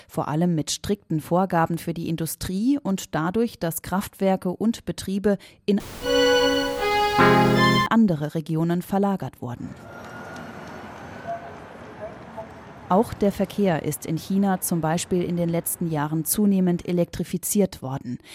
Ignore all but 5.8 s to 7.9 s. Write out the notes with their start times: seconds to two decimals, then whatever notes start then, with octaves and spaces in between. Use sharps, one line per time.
6.04 C#4 B4 F#6
6.79 G#4
7.19 C3 F3 G#3
7.55 C6 A6